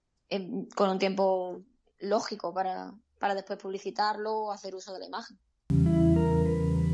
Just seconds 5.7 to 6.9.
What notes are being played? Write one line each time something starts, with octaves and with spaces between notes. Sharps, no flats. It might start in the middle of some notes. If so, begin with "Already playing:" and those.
Already playing: E2 C#3 G3
E4
A#4
B4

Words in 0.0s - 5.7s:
con un tiempo lógico para, para después publicitarlo o hacer uso de la imagen.